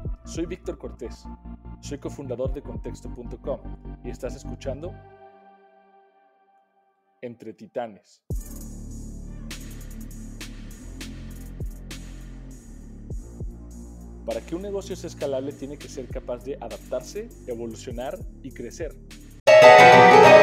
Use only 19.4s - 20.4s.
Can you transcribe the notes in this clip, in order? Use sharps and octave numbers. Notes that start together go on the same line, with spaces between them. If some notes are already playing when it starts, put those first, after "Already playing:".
C#5 D#5 E5 A5
G#4 B4 F#5 A5
F3 F#4 B4 G5
F#3 B3 G4
G#4 A4
D3 D#4 F4 D#5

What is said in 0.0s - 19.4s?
soy Víctor Cortés, soy cofundador de contexto.com y estás escuchando Entre Titanes. Para que un negocio sea escalable tiene que ser capaz de adaptarse, evolucionar y crecer.